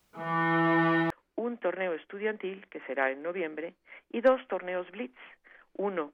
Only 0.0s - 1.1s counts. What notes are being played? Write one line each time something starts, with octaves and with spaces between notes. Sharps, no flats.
E3